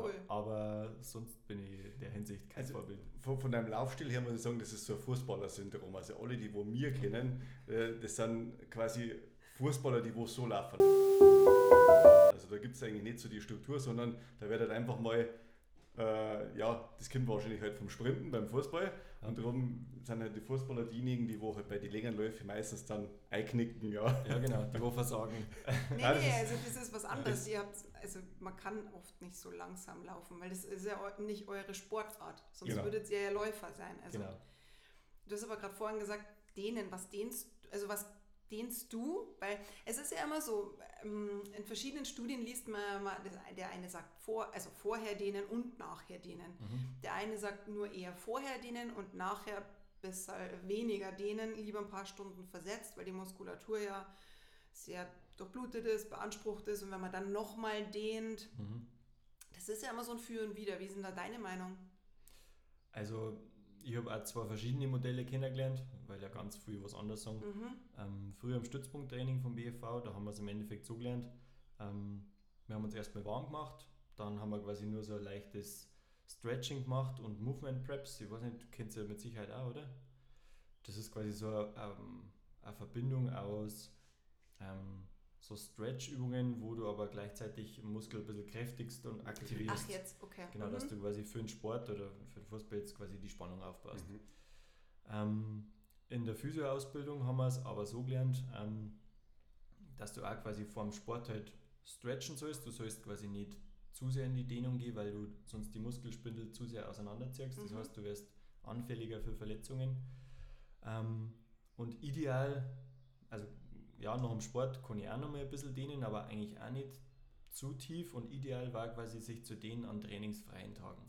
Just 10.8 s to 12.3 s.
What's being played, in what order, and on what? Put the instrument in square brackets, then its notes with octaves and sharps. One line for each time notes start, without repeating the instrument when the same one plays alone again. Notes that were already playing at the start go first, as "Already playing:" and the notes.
Already playing: [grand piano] G4
G4
B4
B4
E5
D5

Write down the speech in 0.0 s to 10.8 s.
Cool. Aber sonst bin ich in der Hinsicht kein Also Vorbild. von, von deinem Laufstil her muss ich sagen, das ist so ein Fußballer-Syndrom. Also alle, die wo wir kennen, äh, das sind quasi Fußballer, die wo so laufen.